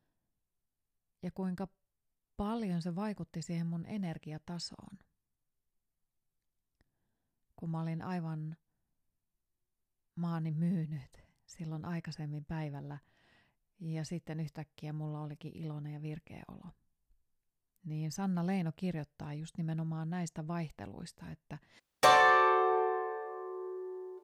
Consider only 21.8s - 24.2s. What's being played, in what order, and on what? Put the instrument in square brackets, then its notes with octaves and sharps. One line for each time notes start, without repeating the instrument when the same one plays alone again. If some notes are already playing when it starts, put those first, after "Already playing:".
[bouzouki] F#4 A4 C5 D5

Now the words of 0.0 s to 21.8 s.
Ja kuinka paljon se vaikutti siihen mun energiatasoon. Kun mä olin aivan maani myynyt silloin aikaisemmin päivällä ja sitten yhtäkkiä mulla olikin iloinen ja virkeä olo. Niin Sanna Leino kirjoittaa just nimenomaan näistä vaihteluista, että